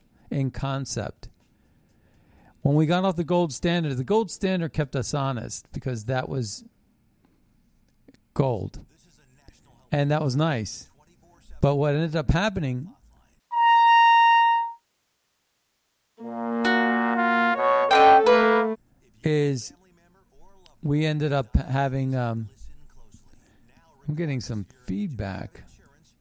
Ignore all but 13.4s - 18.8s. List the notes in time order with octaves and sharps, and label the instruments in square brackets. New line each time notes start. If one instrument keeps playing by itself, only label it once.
[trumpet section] A#5
[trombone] A#2 [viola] A#3
[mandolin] F#4
[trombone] F4
[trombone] B2 [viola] C#5
[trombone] D3 [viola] C#4 A4 [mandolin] D#5 F5 G5
[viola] A3 [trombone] A#3 [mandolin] B4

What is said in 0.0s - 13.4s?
in concept. When we got off the gold standard, the gold standard kept us honest because that was gold. And that was nice. But what ended up happening